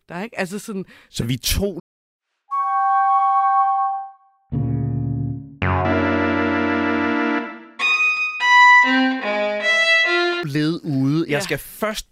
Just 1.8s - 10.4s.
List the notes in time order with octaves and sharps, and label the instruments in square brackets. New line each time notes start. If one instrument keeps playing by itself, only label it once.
[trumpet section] G5 [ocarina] C#6
[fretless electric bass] D2 A#2 C#3
[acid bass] F#2 [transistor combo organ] C#3
[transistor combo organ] A#3 D4 E4
[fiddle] D#6
B5
C4
G#3
E5
F4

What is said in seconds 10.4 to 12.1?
led ude. Jeg ja. skal først